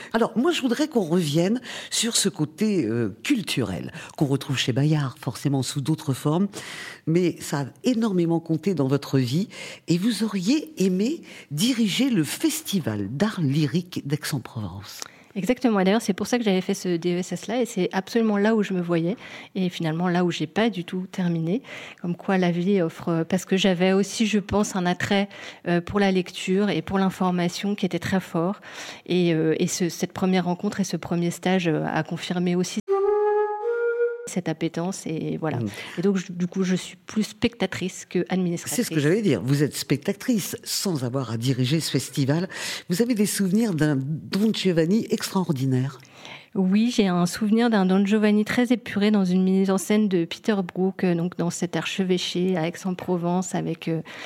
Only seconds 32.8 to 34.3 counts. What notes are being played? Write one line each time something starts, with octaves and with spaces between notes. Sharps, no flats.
G4
G#4
A#4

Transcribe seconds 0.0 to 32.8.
Alors moi je voudrais qu'on revienne sur ce côté euh, culturel qu'on retrouve chez Bayard, forcément sous d'autres formes, mais ça a énormément compté dans votre vie et vous auriez aimé diriger le festival d'art lyrique d'Aix-en-Provence. Exactement. D'ailleurs, c'est pour ça que j'avais fait ce DESS-là, et c'est absolument là où je me voyais, et finalement là où j'ai pas du tout terminé. Comme quoi, la vie offre, parce que j'avais aussi, je pense, un attrait euh, pour la lecture et pour l'information qui était très fort. Et, euh, et ce, cette première rencontre et ce premier stage euh, a confirmé aussi